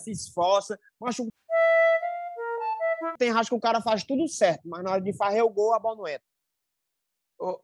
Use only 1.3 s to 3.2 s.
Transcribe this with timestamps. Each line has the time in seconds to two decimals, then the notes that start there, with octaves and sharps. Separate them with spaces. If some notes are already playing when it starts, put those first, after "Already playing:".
1.50 E5
2.01 F5
2.36 A#4
2.59 A5
2.79 E5
3.00 E4